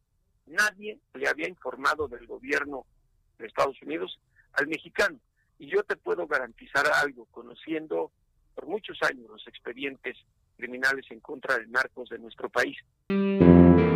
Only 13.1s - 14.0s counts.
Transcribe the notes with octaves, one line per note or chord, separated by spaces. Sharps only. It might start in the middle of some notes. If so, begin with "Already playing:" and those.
Already playing: G3
F2 E3
A#3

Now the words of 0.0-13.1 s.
nadie le había informado del gobierno de Estados Unidos al mexicano. Y yo te puedo garantizar algo, conociendo por muchos años los expedientes criminales en contra de narcos de nuestro país,